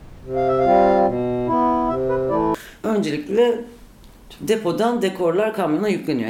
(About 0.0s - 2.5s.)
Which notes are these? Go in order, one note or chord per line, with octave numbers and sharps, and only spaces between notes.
C3
F5
E5
F5
G3 C4 F4
B2
B3 E4
C3 E5
B4
E3 A3 E4 D5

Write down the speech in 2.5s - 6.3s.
Öncelikle depodan dekorlar kamyona yükleniyor.